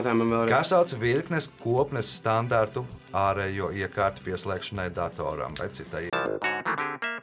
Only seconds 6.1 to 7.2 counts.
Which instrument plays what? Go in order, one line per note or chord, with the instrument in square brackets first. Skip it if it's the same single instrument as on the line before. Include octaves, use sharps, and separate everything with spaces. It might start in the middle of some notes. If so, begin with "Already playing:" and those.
[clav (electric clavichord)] C2 E3 F3 A5
G#1
G#2 D3 F#4 C#5
D#3 E3 F#3 A3 A#3
D3 C4 G4 G#4
A#3 E5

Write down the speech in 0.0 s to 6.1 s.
jautājumam Kā vēlreiz. sauc virknes kopnes standartu ārējo iekārtu pieslēgšanai datoram vai citai